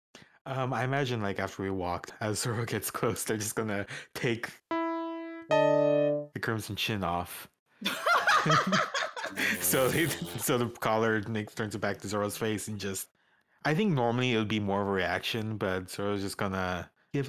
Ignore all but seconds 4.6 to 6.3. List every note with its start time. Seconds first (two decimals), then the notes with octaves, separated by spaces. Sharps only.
4.71 E4
5.51 D3 D#5 A5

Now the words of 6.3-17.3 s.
the Crimson Chin off. so they, so the collar makes turns it back to Zoro's face and just I think normally it would be more of a reaction, but Zoro's just gonna give